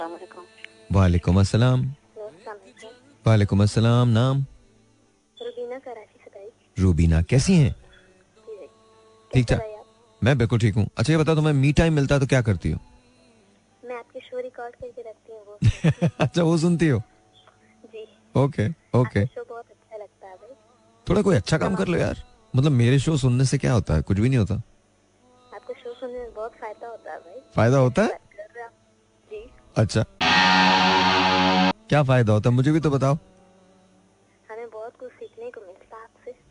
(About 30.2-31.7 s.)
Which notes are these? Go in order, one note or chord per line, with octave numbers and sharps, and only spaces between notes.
E2
F#2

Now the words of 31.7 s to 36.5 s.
क्या फ़ायदा होता है? मुझे भी तो बताओ। हमें बहुत कुछ सीखने को मिलता है आपसे।